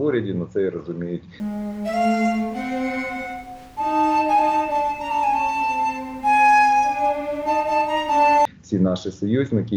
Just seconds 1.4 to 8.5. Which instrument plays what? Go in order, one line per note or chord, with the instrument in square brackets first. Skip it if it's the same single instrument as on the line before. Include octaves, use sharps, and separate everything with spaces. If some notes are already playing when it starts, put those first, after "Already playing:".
Already playing: [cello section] G#3
[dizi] E5
[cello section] A3 [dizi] F5
[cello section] C4 [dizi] F#5
[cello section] D#4 [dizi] A5
[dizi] G#5
[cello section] D#4 [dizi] A5
[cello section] D4 [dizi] A5
[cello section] D4 [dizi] A#5
[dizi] A5
G#5
[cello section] C#4 [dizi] A5
[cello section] C4
[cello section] C4 [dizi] G#5
[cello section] D4
[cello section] D#4 [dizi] A5
[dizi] A5
A#5
[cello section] D4 [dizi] A5